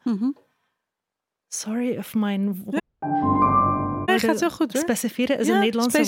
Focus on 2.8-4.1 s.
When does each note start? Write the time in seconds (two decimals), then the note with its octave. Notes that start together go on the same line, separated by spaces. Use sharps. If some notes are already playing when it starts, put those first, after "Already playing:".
3.02 D3 G5
3.22 G1 C6
3.35 C6
3.42 D3 D6